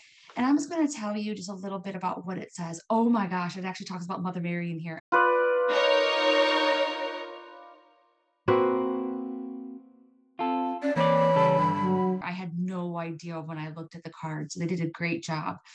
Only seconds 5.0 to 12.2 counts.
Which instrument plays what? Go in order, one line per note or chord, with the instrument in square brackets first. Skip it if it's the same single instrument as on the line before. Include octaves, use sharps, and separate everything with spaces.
[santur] F4 B4 D5
[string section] D#4 A#4 C#5
[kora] A#3 C4 F#4 B4
[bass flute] C4 [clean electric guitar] F4 A4
[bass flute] C#4 [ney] D5
[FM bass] E3 [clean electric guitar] A#3 C4 D5 [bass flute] C#5 [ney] B5
[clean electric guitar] C#3 G3 A4
G2 D3
[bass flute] F#3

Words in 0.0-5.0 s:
And I'm just going to tell you just a little bit about what it says. Oh my gosh, it actually talks about Mother Mary in here.